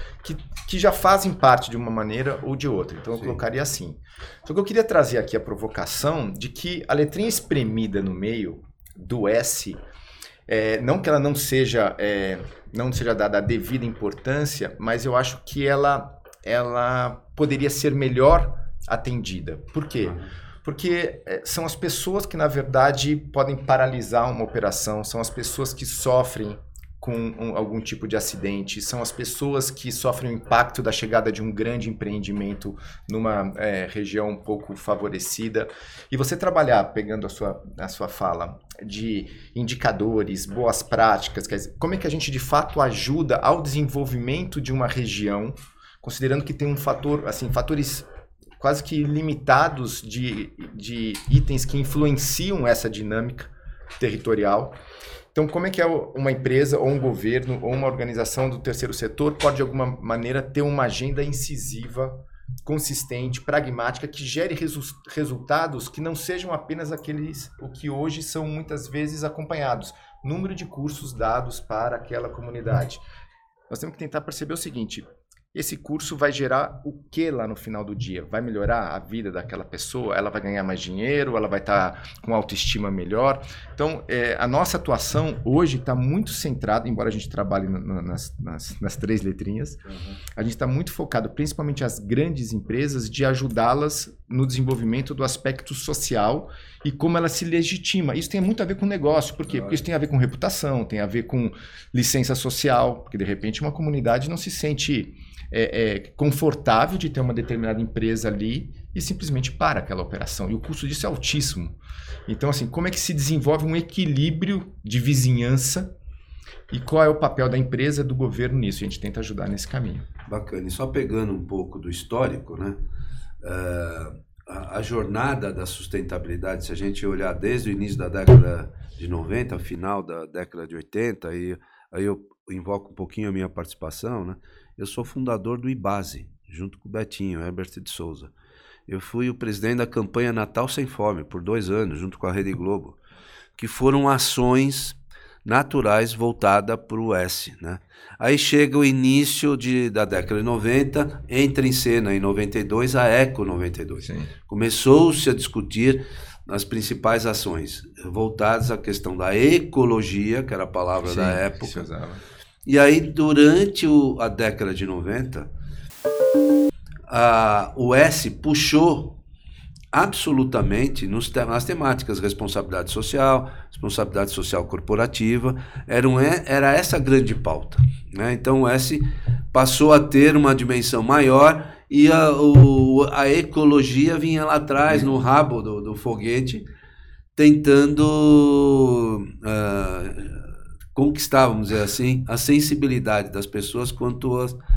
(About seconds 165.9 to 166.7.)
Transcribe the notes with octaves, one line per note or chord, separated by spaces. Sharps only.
A4 D5
C5
D4
D4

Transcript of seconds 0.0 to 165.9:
que, que já fazem parte de uma maneira ou de outra. Então, eu Sim. colocaria assim. Só que eu queria trazer aqui a provocação de que a letrinha espremida no meio do S, é, não que ela não seja, é, não seja dada a devida importância, mas eu acho que ela, ela poderia ser melhor atendida. Por quê? Uhum porque é, são as pessoas que, na verdade, podem paralisar uma operação, são as pessoas que sofrem com um, algum tipo de acidente, são as pessoas que sofrem o impacto da chegada de um grande empreendimento numa é, região um pouco favorecida. E você trabalhar, pegando a sua, a sua fala, de indicadores, boas práticas, dizer, como é que a gente de fato ajuda ao desenvolvimento de uma região, considerando que tem um fator, assim, fatores quase que limitados de, de itens que influenciam essa dinâmica territorial. Então, como é que é uma empresa ou um governo ou uma organização do terceiro setor pode, de alguma maneira, ter uma agenda incisiva, consistente, pragmática, que gere resu resultados que não sejam apenas aqueles o que hoje são muitas vezes acompanhados, número de cursos dados para aquela comunidade. Nós temos que tentar perceber o seguinte: esse curso vai gerar o que lá no final do dia? Vai melhorar a vida daquela pessoa? Ela vai ganhar mais dinheiro? Ela vai estar tá com autoestima melhor? Então, é, a nossa atuação hoje está muito centrada, embora a gente trabalhe nas, nas, nas três letrinhas, uhum. a gente está muito focado, principalmente as grandes empresas, de ajudá-las no desenvolvimento do aspecto social e como ela se legitima. Isso tem muito a ver com negócio. Por quê? Porque isso tem a ver com reputação, tem a ver com licença social, porque de repente uma comunidade não se sente é, é, confortável de ter uma determinada empresa ali e simplesmente para aquela operação. E o custo disso é altíssimo. Então, assim, como é que se desenvolve um equilíbrio de vizinhança e qual é o papel da empresa, do governo nisso? A gente tenta ajudar nesse caminho. Bacana. E só pegando um pouco do histórico, né? Uh, a, a, jornada da sustentabilidade, se a gente olhar desde o início da década de 90, final da década de 80, aí, aí eu invoco um pouquinho a minha participação, né? Eu sou fundador do IBASE, junto com o Betinho, Herbert de Souza. Eu fui o presidente da campanha Natal Sem Fome por dois anos, junto com a Rede Globo, que foram ações naturais voltada para o S. Né? Aí chega o início de, da década de 90, entra em cena em 92 a Eco 92. Começou-se a discutir as principais ações voltadas à questão da ecologia, que era a palavra Sim, da época. E aí, durante o, a década de 90,